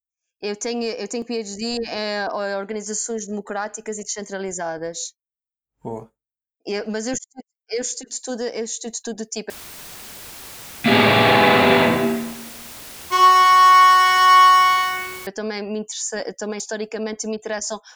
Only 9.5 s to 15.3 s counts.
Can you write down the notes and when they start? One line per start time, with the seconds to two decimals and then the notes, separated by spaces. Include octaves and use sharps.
10.86 A#3 B3 E4 G4 G#4 G#5
13.12 F#4 C#6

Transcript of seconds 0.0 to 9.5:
eu tenho, eu tenho PhD em eh, organizações democráticas e descentralizadas. Boa. Eu- mas eu estudo, eu estudo tudo, eu estudo tudo do tipo.